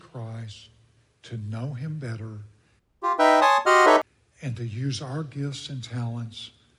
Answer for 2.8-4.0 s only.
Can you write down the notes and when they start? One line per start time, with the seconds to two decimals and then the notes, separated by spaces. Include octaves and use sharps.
3.03 F4 G4
3.19 D#4 B4 E5 G5
3.41 C#5 G#5 A5 C6 D#6
3.66 F#4 G4 D#5 F#5 C6 F6
3.86 D#4 G4 A4 B4 C#5 E5